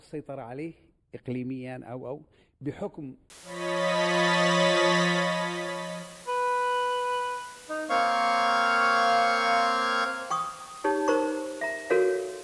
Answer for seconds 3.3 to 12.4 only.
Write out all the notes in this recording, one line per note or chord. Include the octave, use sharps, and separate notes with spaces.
F3 C#5 D#5 B5 A6 B6
B4
D#4
A#3 C4 C#5 F5 C#6
G5 C#6 D#6
D#4 G4 C#5 A5
D#4 A#4 C5 A#5 C#6
E5 A#5
F#4 A4 A#4 C#5 F5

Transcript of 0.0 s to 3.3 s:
السيطرة عليه إقليميا أو أو بحكم